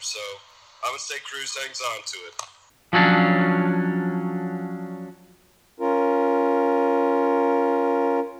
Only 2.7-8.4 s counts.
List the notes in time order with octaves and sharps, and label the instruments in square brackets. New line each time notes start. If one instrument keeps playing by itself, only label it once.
[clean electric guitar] F3 F#3 C#4 D4
[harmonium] C#4 F4 A#4